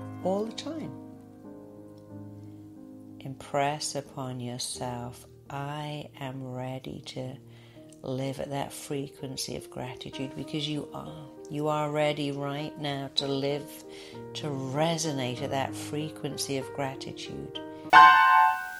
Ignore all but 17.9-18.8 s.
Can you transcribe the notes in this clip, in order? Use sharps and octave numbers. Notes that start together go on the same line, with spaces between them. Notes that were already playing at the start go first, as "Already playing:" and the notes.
F#5 A5 A#5 C6 F#6 G6